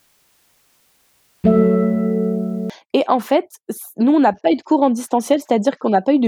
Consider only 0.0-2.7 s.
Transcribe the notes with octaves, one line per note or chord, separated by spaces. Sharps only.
F#3 A3 E5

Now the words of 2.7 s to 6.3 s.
Et en fait, nous, on n'a pas eu de cours en distanciel, c'est-à-dire qu'on n'a pas eu de